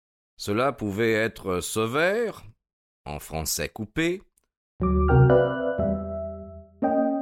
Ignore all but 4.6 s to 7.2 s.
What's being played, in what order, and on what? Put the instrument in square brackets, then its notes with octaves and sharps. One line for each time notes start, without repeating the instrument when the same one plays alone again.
[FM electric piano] D2 F#3 D6
C2 C3 F#4 A#4 G5 F6
C4 B4 D5 E5 F5 F#6
E2 G3 E5
A#3 C#4 D#5 G5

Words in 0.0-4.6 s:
Cela pouvait être sévère, en français coupé,